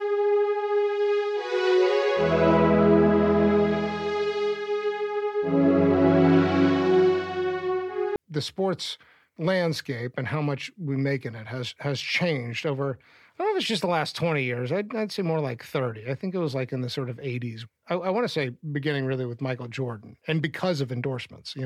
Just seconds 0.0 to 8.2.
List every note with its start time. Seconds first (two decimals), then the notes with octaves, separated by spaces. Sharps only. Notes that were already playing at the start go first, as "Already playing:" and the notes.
Already playing: G#4
1.34 F#4 B4
1.74 G#4 C#5
2.15 E2 E3 G#3 E4 B4 E5
2.55 G#4
2.97 G#4
4.60 G#4
5.00 G#4
5.40 F#2 E3 C#4 E4 G#4
5.82 F#4
7.86 G#4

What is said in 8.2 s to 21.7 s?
The sports landscape and how much we make in it has has changed over. I don't know if it's just the last 20 years. I'd, I'd say more like 30. I think it was like in the sort of 80s. I, I want to say beginning really with Michael Jordan and because of endorsements, you